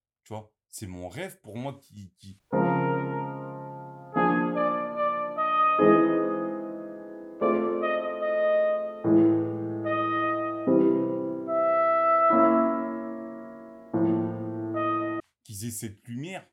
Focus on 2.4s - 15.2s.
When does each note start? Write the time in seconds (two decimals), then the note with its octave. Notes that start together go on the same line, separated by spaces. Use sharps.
2.52 C#3 F3 G#3 C4 A#4
4.15 F3 A#3 D4 G#4
4.55 D5
4.96 D5
5.38 D#5
5.79 E3 G#3 C4 D#4 G#4
7.41 A3 C4 F4 G#4 C5 D5
7.82 D#5
8.22 D#5
9.04 A2 E3 G#3
9.86 D#5
10.67 C3 E3 G3 C4
11.49 E5
12.30 A#3 C#4 E4
13.93 A2 F3 A#3
14.75 D#5